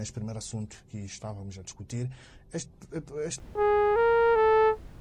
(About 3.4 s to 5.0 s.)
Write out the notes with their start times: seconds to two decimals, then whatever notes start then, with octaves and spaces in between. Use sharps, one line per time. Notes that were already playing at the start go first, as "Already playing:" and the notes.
3.57 G#4
3.96 A#4
4.36 A4